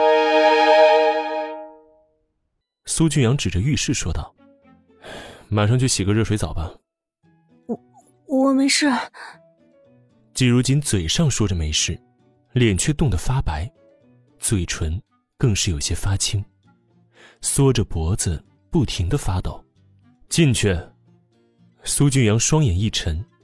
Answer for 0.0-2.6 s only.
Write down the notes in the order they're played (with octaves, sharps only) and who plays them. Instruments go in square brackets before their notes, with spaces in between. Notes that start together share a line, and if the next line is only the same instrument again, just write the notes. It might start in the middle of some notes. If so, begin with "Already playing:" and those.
Already playing: [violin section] D#4 A#4 D#5 G#5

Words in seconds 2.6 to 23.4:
苏俊阳指着浴室说道：“马上去洗个热水澡吧。”“我我没事。”季如锦嘴上说着没事，脸却冻得发白，嘴唇更是有些发青，缩着脖子不停的发抖。进去。苏俊阳双眼一沉，